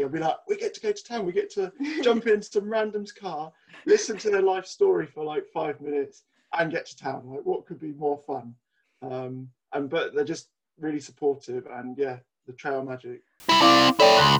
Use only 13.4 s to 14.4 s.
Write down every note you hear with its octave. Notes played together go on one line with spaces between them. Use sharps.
G3 E4
C4 E4 D5 F5 D6
E4 A4 C#5 D5 G5
C#2 C6 F#6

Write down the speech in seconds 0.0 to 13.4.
I'd be like, we get to go to town. We get to jump into some random's car, listen to their life story for like five minutes, and get to town. Like, what could be more fun? Um, and but they're just really supportive, and yeah, the trail magic,